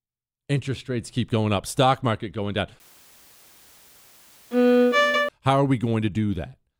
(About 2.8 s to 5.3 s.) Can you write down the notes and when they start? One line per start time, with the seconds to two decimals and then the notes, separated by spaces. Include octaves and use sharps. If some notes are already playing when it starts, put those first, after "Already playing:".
4.52 B3
4.93 D5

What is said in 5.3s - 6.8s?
How are we going to do that?